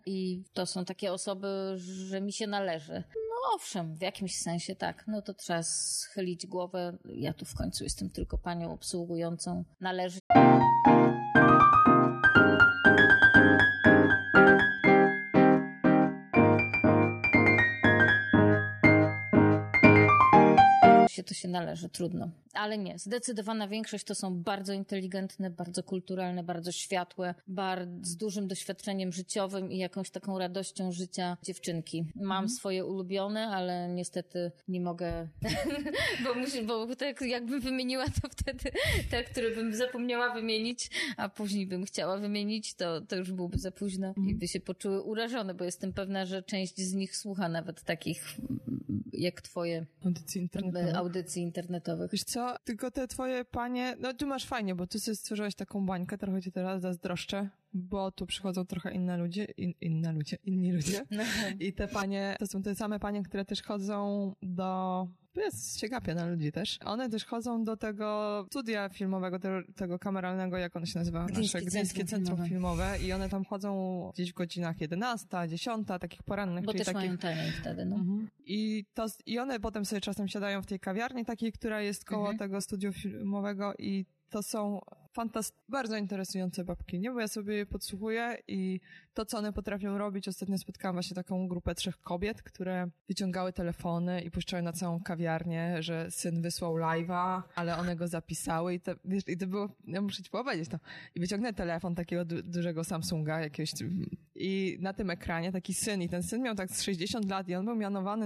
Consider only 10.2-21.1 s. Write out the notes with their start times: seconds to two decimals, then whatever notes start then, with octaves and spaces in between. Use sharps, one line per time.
10.30 F5
10.35 C3 D#3 A#3 F4 G5
10.61 A#5
10.85 C3 D#3 A#3 F4 G#5
11.35 C3 D#3 A#3 F4 G6
11.42 D6
11.48 D#6
11.60 D6
11.73 D#6
11.86 C3 D#3 A#3 F4 D#6
12.24 G6
12.35 G2 D#3 G#3 C4 G4 F6
12.60 F6
12.85 G2 D#3 G#3 C4 G4 G6
12.98 G#6
13.10 G6
13.22 G6
13.34 G2 D#3 G#3 C4 G4 G6
13.59 G#6
13.84 G2 D#3 G#3 C4 G4 G#6
14.10 G6
14.34 D#3 G3 C4 G4 F6
14.47 G6
14.59 G#6
14.84 D#3 G3 C4 G4 C7
15.34 D#3 G3 C4 G4
15.84 D#3 G3 C4 G4
16.33 G#2 D#3 A#3 F4 D7
16.59 D7
16.74 D7
16.84 G#2 D#3 A#3 F4
17.24 D7
17.33 G#2 D#3 A#3 F4 C7
17.46 C7
17.58 A#6
17.83 G#2 D#3 A#3 F4 G#6
18.00 G6
18.08 G#6
18.33 G#2 D#3 G#3
18.83 G#2 D#3 G#3 C7
19.33 G#2 D#3 G#3
19.74 C7
19.83 G#2 D#3 G#3 D7
19.96 C7
20.08 D6
20.20 C6
20.33 D#3 G3 A#3 G#5
20.57 G5
20.82 D#3 G3 A#3 F5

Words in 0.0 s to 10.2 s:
I to są takie osoby, że mi się należy. No owszem, w jakimś sensie tak. No to trzeba schylić głowę. Ja tu w końcu jestem tylko panią obsługującą. Należy